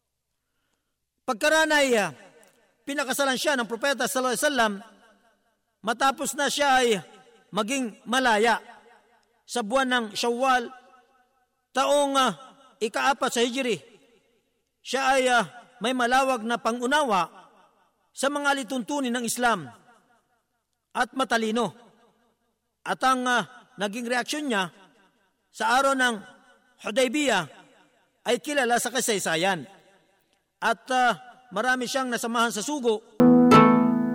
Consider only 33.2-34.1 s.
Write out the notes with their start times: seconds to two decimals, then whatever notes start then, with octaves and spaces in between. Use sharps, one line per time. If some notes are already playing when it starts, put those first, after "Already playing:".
Already playing: E3 A3 B3 E4
33.51 E3 A3 E4 A4